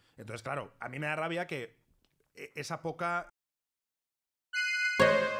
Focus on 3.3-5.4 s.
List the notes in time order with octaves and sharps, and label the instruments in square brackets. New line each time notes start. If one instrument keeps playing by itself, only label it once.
[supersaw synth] F#6 C7 D#7
[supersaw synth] C5 [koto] C#5 D#5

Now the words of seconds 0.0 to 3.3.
Entonces, claro, a mí me da rabia que esa poca...